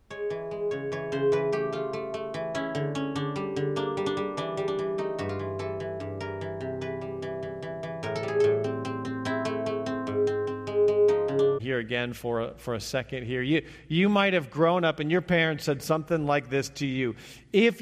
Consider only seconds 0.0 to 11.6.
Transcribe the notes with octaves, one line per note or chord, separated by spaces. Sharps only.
G#3 C#5
E3
G#3
C#3 C#5
E3 C#5
C#3 C5
E3 B4
A3 G4
A3 F4
A3
A3
E3
C#4 E4
D3
C#4
D3 D4
G3
D3
A#3 D4
G3
D4
G3
E3 D4
G3
D4
E3
A3 D#4
G2 F#4
F4
E3
E3 A4
E3
G2
E3 A#4
E3
C3
E3 B4
G3
E3
E3
E3
E3
A2 A#4
A4
G3 G#4
A2 A4
C4
C4
C4
C4 E4
A3
A3
C4
G#2
C4
C4
G#3
G#3
F3 D#4
C#3
D4